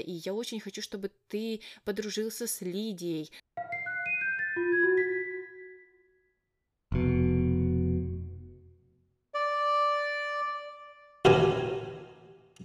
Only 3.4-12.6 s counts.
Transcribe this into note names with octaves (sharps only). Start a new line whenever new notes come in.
F5
C7
F#6
D#7
G6
A6
F4
G#6
F#4
B6
F1 B2
D5
A1 D#2 B2 G4 A#4 G#5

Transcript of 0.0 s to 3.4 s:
и я очень хочу, чтобы ты подружился с Лидией.